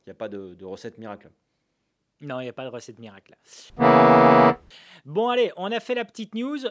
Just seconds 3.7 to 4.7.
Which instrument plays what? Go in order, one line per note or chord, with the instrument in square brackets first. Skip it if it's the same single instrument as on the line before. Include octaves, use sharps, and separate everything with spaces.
[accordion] C#3 E3 A#3 B3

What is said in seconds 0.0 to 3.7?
Il n'y a pas de, de recette miracle. Non, il n'y a pas de recette miracle.